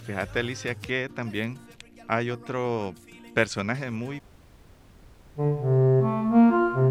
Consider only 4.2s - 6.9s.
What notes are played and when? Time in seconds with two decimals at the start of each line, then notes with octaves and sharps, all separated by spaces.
5.38 D3
5.55 C3
6.01 A3
6.29 A#3
6.51 F4
6.74 C3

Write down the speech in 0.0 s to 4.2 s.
fíjate, Alicia, que también hay otro personaje muy